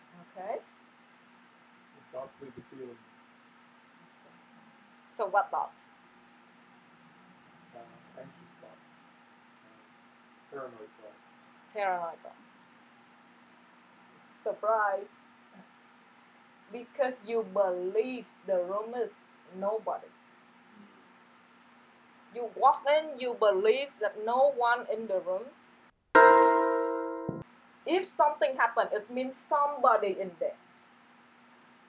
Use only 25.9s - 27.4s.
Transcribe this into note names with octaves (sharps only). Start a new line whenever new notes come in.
E4 A#4 C5